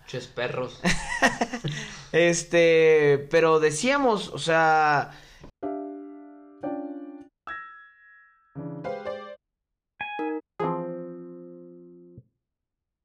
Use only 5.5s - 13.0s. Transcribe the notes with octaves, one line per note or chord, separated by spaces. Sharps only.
D4 G4 E5 F5
C#4 D4 F4 D5 G5
E6 G#6 A#6
C#3 E3 D4
G#3 G4 B4 C5 F5
C5 D5
G#5
D#4 A#4
E3 F3 C4 G#4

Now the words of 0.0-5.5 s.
Ches perros. este, pero decíamos, o sea,